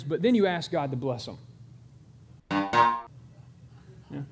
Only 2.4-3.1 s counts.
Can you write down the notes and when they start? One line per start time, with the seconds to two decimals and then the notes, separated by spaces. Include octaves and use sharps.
2.51 G2
2.73 A#2